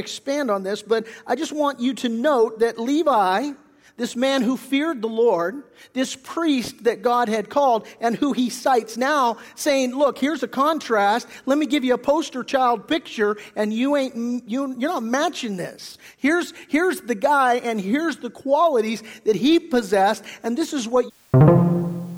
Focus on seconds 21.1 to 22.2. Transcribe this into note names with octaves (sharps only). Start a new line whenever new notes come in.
C3
D#3
F3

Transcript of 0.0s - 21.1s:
expand on this, but I just want you to note that Levi, this man who feared the Lord, this priest that God had called, and who he cites now, saying, Look, here's a contrast. Let me give you a poster child picture, and you ain't, you, you're not matching this. Here's, here's the guy, and here's the qualities that he possessed, and this is what